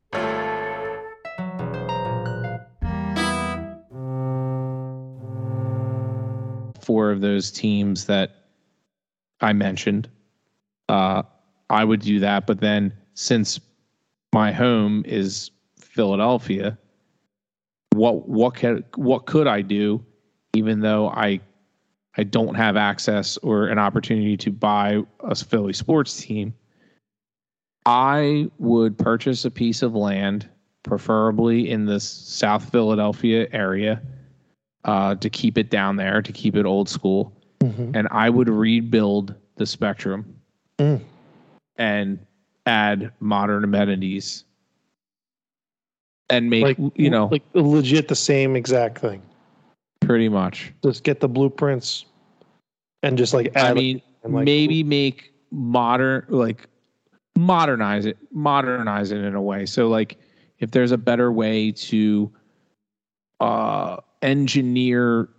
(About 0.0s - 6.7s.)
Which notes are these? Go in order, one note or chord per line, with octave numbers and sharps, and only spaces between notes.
G#1 G3 A3 F4 A4 C#5
E5
F#3
E1
C5
A#5
A#2
F#6
F5
E2 G3 A#3
B3 E4
C3
A2 C3